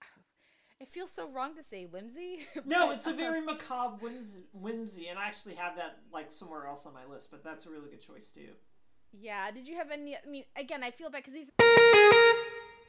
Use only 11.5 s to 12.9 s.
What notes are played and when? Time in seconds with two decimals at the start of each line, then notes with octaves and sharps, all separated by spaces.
11.60 A#4
11.77 A#4
11.94 G#4
12.12 A#4